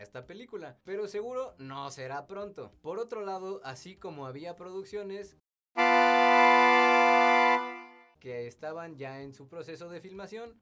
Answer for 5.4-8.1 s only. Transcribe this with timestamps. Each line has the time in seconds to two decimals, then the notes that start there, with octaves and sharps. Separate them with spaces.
5.78 B3 F4 F5 A5 B5 D6